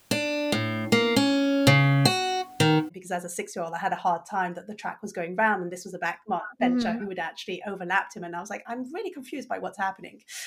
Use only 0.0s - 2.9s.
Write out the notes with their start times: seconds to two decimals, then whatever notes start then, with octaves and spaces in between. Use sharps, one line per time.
0.11 D4
0.52 A2
0.92 A#3
1.16 C#4
1.67 C#3
2.05 F#4
2.60 D#3